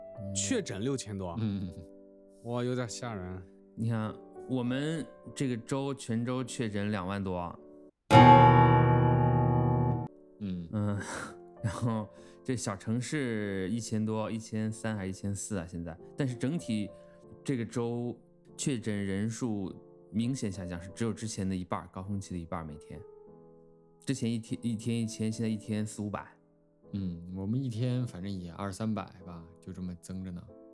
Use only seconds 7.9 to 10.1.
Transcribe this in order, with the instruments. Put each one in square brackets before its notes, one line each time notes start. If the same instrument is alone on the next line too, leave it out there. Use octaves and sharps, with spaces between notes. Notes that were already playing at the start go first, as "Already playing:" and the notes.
[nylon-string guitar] D#2 B2 E3